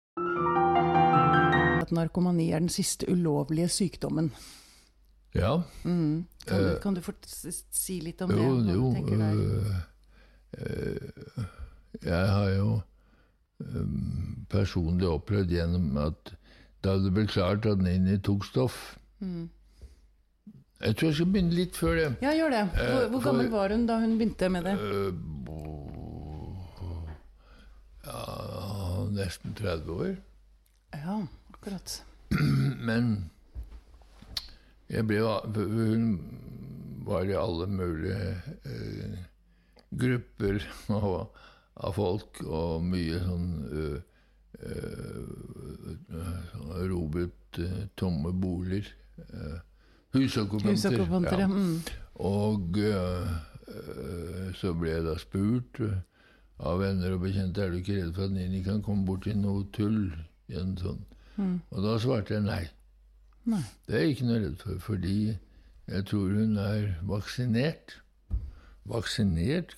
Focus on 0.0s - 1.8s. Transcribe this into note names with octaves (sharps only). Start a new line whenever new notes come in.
F3 E6
F6
E2 D6
A#5
F3 G5
E2 F5
E2 G5
D3 E6
F3 G6
E2 A#6